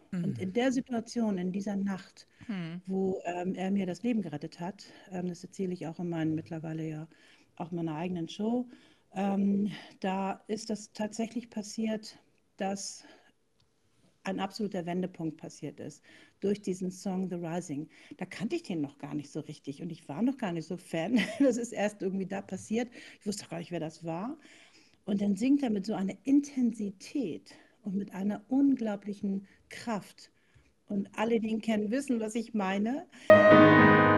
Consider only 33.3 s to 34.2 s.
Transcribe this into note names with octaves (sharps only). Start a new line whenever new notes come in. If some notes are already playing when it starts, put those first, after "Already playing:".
Already playing: G#2 D#5
D#3 G#3 B3 D#4
G#2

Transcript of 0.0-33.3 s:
Und in der Situation, in dieser Nacht, wo ähm, er mir das Leben gerettet hat, ähm, das erzähle ich auch in meinen mittlerweile ja auch in meiner eigenen Show, ähm, da ist das tatsächlich passiert, dass ein absoluter Wendepunkt passiert ist durch diesen Song The Rising. Da kannte ich den noch gar nicht so richtig und ich war noch gar nicht so Fan. Das ist erst irgendwie da passiert. Ich wusste gar nicht, wer das war. Und dann singt er mit so einer Intensität und mit einer unglaublichen Kraft. Und alle, die ihn kennen, wissen, was ich meine.